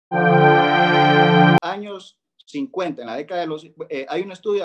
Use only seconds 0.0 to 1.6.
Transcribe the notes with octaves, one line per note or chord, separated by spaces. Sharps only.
D3 F3 G5